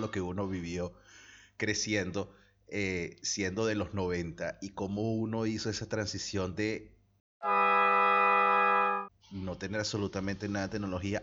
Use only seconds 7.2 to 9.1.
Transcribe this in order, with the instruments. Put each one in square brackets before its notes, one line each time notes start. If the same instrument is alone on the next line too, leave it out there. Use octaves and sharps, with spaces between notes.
[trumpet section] G3 B4 E5 G#5 D#6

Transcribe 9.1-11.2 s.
no tener absolutamente nada de tecnología